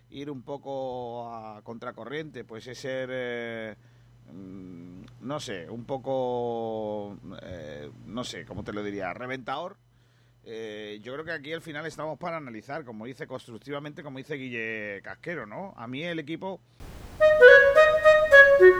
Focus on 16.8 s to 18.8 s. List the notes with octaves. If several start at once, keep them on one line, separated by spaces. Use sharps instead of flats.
D#5
B4
C#5
D#5
D#5
C#5
F#4